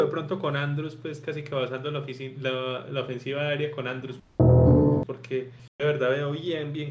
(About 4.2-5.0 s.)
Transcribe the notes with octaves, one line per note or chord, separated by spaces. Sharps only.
E1
D3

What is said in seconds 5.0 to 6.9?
porque de verdad veo bien, bien